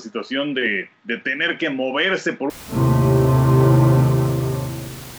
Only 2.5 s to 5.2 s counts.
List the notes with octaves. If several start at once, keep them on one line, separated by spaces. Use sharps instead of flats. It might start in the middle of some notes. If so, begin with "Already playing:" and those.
D#2 A2 C3